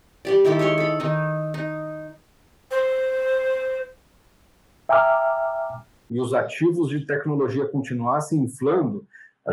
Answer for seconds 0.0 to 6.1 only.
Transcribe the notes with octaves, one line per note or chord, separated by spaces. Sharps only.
G3 G4 D5
D#3 E4 G4 A4
G#3 C#5 C6 C#6
A4 B5
D#3 D#4
D#4
C5
E5 G5 G#5 A#5 D6 F6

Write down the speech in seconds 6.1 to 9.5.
e os ativos de tecnologia continuassem inflando, a